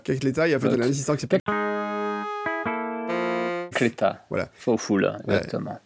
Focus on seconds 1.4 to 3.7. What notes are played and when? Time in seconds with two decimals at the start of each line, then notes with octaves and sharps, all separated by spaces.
1.48 G#3 D#4 G#4
2.46 E4
2.66 A#3 E4 A4
3.09 F3